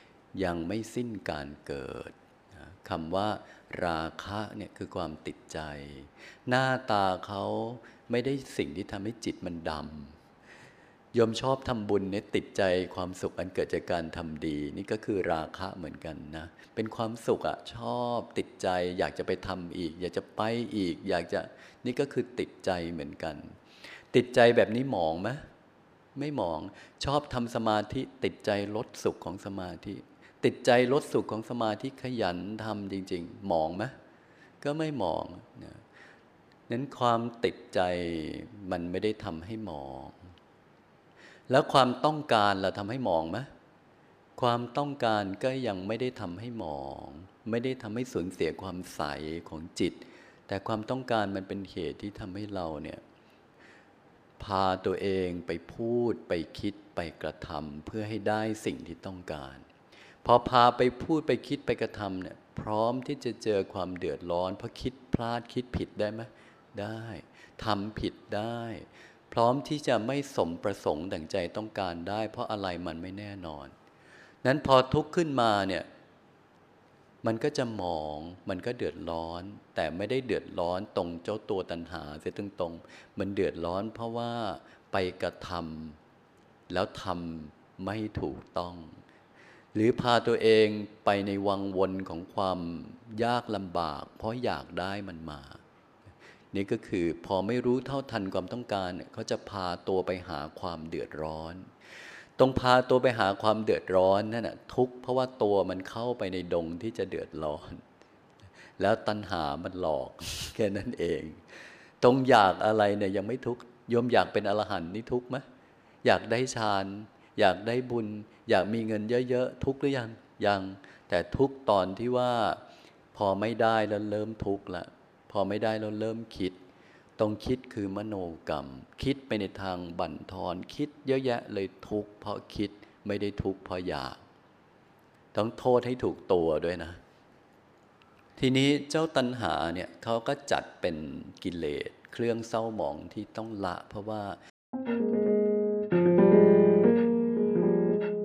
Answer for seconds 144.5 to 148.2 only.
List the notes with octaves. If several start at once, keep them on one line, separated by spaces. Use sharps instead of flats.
C4
A#3
G#3
G#3
G#3
F3
F3
G3
G#3
A#3
G#3
F3
G3
G#3